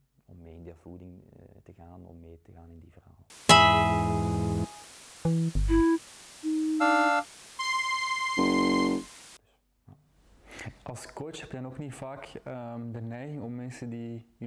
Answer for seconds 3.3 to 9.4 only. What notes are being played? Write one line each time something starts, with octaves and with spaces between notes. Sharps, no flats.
E2 G#2 G#4 E5 B5
E3
G1
E4
D#4
D4 F5 E6
C6 C7
F#1